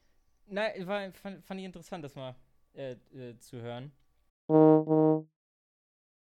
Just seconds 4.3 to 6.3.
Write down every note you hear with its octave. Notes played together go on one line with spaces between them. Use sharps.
D#3
D#3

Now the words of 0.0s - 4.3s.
na, war, fand, fand ich interessant, das mal äh, äh, zu hören.